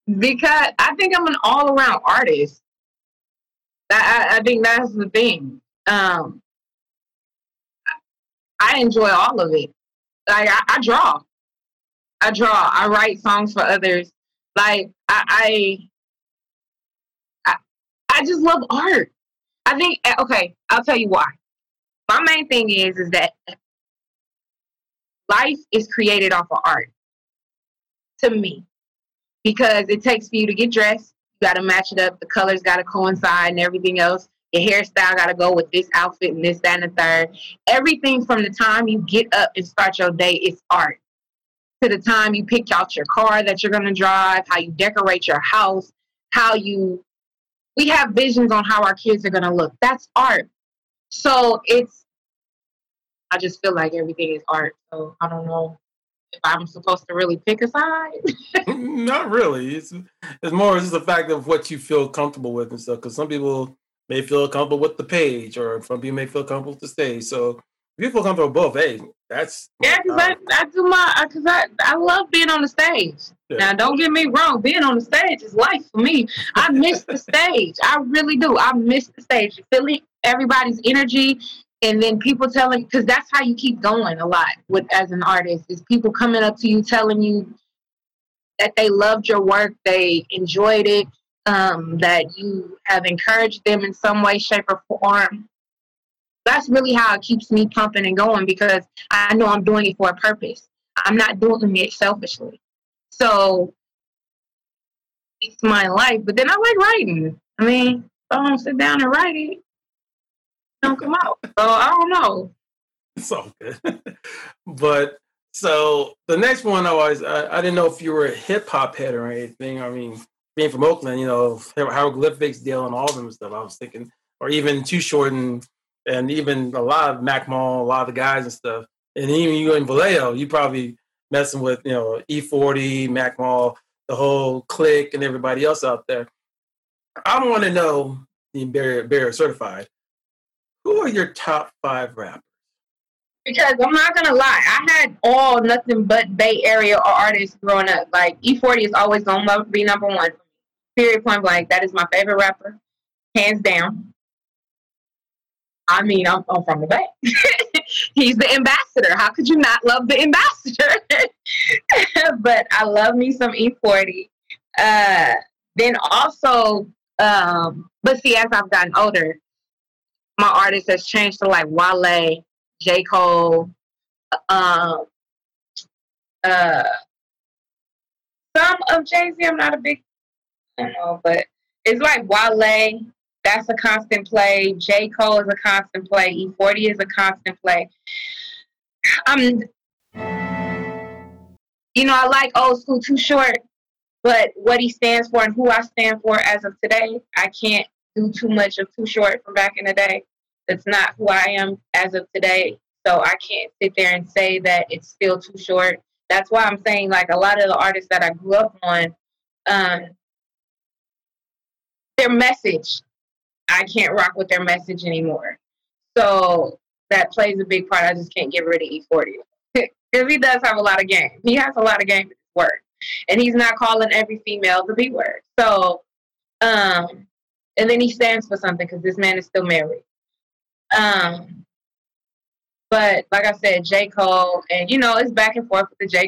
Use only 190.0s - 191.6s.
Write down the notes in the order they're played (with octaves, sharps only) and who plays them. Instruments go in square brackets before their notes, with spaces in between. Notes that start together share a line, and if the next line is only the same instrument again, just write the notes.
[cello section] F2 B2 F#3 A4 E5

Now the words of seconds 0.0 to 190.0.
because I think I'm an all around artist. I, I, I think that's the thing. Um, I enjoy all of it. Like I, I draw, I draw. I write songs for others. Like I, I, I, I just love art. I think okay. I'll tell you why. My main thing is is that life is created off of art. To me, because it takes for you to get dressed, you got to match it up. The colors got to coincide and everything else. Your hairstyle got to go with this outfit and this, that, and the third. Everything from the time you get up and start your day is art. To the time you pick out your car that you're going to drive, how you decorate your house, how you. We have visions on how our kids are going to look. That's art. So it's. I just feel like everything is art. So I don't know if I'm supposed to really pick a side. Not really. It's it's more just the fact of what you feel comfortable with and stuff. Because some people may feel comfortable with the page, or some people may feel comfortable with the stage. So if you feel comfortable with both, hey, that's Yeah, because I, I do my, because I, I love being on the stage. Yeah. Now, don't get me wrong, being on the stage is life for me. I miss the stage. I really do. I miss the stage. Feeling everybody's energy, and then people telling, because that's how you keep going a lot with as an artist, is people coming up to you telling you that they loved your work, they enjoyed it, um, that you have encouraged them in some way, shape, or form that's really how it keeps me pumping and going because I know I'm doing it for a purpose. I'm not doing it selfishly. So it's my life. But then I like writing. I mean, I don't sit down and write it, it don't come out. So I don't know. it's all good. but so the next one, I was I, I didn't know if you were a hip hop head or anything. I mean, being from Oakland, you know, hieroglyphics, Dale, and all them stuff. I was thinking, or even Too Short and and even a lot of Mac Mall, a lot of the guys and stuff. And even you in Vallejo, you probably messing with you know E40, Mac Mall, the whole clique, and everybody else out there. I want to know, being Bay Area, Barrier certified, who are your top five rappers? Because I'm not gonna lie, I had all nothing but Bay Area artists growing up. Like E40 is always gonna be number one. Period point blank. That is my favorite rapper, hands down. I mean, I'm, I'm from the Bay. He's the ambassador. How could you not love the ambassador? but I love me some E40. Uh, then also, Um, but see, as I've gotten older, my artist has changed to like Wale, J. Cole, um, uh, some of Jay Z. I'm not a big, know, but it's like Wale. That's a constant play. J. Cole is a constant play. E40 is a constant play. I'm,